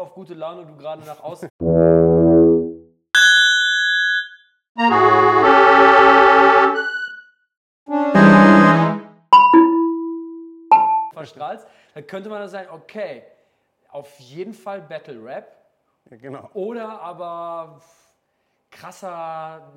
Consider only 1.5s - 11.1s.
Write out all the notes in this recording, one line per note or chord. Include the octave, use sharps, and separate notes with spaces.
E2
F#6 G#6 G7
A#3 A#5
A2 F#4 G#4
C#4 G4 A4
F#6
C#4 D4
E3 G3 G#3 D#4 C5 D#5 G#5
B5
E4
A5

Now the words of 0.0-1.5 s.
auf gute Laune du gerade nach außen